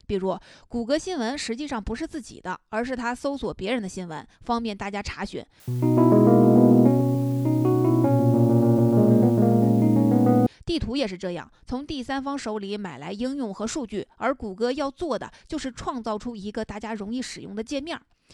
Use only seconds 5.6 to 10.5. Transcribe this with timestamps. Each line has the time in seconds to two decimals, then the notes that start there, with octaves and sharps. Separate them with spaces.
5.68 B2
5.82 B2 D#4
5.97 B2 E4
6.12 B2 G#3
6.26 B2 A#3
6.42 B2
6.56 B2 B3
6.71 B2
6.85 B2 C#4
7.01 B2
7.15 B2
7.31 B2
7.45 B2 D#4
7.60 B2
7.65 F#4
7.74 B2
7.85 E4
7.90 B2
8.04 A#2 C#4
8.19 A#2
8.34 A#2
8.49 A#2
8.63 A#2
8.78 A#2
8.93 A#2 G#3
9.08 A#2 A#3
9.22 A#2 B3
9.37 A#2 G#3
9.42 A#3
9.52 A#2
9.62 C#4
9.67 A#2
9.81 A#2 D#4
9.96 A#2 C#4
10.11 A#2 B3
10.26 A#2 B3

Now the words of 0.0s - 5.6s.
比如，谷歌新闻实际上不是自己的，而是他搜索别人的新闻，方便大家查询。